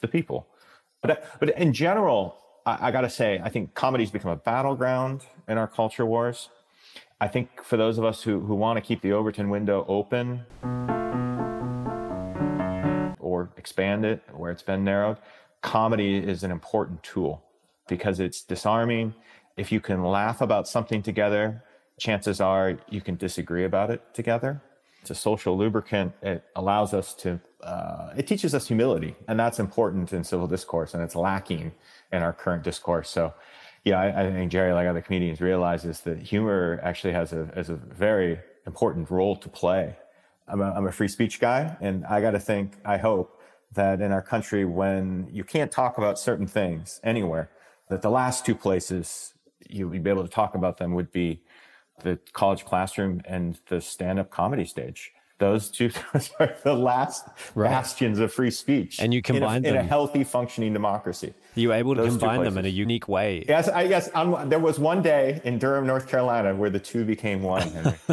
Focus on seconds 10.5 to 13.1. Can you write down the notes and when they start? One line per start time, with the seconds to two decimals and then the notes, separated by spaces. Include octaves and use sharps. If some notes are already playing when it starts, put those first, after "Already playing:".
10.63 B2
10.88 A3 F4
11.12 B2
11.36 A3 F4
11.61 B2
11.86 A3 F4
12.10 F#2
12.35 D3 F#3
12.59 F#2
12.83 D3 F#3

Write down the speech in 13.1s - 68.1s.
or expand it where it's been narrowed, comedy is an important tool because it's disarming. If you can laugh about something together, chances are you can disagree about it together. It's a social lubricant. It allows us to, uh, it teaches us humility, and that's important in civil discourse, and it's lacking in our current discourse. So, yeah, I, I think Jerry, like other comedians, realizes that humor actually has a, has a very important role to play. I'm a, I'm a free speech guy, and I got to think, I hope that in our country, when you can't talk about certain things anywhere, that the last two places you would be able to talk about them would be the college classroom and the stand-up comedy stage. Those two are the last right. bastions of free speech. And you combine in a, them in a healthy, functioning democracy. You were able to combine them in a unique way. Yes, I guess I'm, there was one day in Durham, North Carolina, where the two became one.